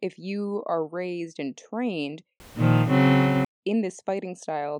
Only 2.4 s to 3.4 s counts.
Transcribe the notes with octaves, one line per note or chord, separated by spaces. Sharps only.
A#2 D#3 F3
C#3 F#3 C4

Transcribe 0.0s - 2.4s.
If you are raised and trained